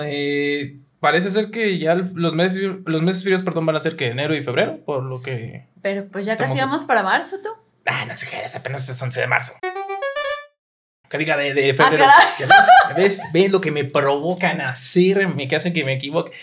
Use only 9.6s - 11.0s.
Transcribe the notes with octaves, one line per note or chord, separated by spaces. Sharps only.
F#4
G4
G4
C#5
D5
C#5
D5